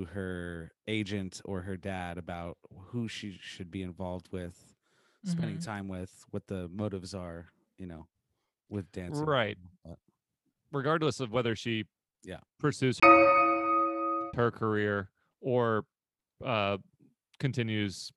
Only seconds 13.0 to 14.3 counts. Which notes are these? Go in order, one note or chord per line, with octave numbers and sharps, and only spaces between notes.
E4 C#5 F5 D#6 C#7 D#7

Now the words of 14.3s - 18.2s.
her career or uh, continues